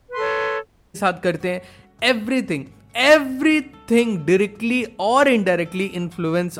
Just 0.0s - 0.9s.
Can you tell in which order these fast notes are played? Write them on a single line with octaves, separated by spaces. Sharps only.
B4 C6 A4 C#5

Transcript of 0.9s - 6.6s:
साथ करते हैं एवरीथिंग एवरीथिंग डायरेक्टली और indirectly influence